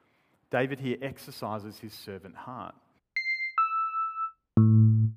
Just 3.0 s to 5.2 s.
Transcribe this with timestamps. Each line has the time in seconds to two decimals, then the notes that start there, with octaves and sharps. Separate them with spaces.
3.16 C7
3.58 E6
4.57 A2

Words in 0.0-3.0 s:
David here exercises his servant heart